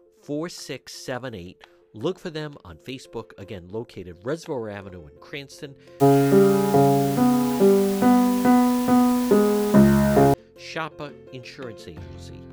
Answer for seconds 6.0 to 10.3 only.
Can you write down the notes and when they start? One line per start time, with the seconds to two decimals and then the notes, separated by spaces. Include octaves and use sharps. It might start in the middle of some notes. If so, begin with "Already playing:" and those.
Already playing: C#3
6.32 G3
6.74 C#3
7.17 B3
7.60 G3
8.02 B3
8.45 B3
8.88 B3
9.31 G#3
9.74 C#2
10.16 C#3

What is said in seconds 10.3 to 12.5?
Chapa Insurance Agency,